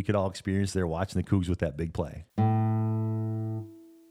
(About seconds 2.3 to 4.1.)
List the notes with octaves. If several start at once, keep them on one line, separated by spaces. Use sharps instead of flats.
A2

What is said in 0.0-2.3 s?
could all experience there watching the Cougs with that big play.